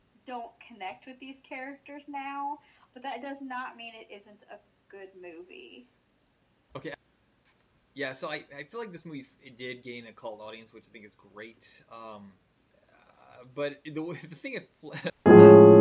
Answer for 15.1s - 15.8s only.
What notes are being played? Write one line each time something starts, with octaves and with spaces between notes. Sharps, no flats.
A2 F3 G#3 C#4 G#4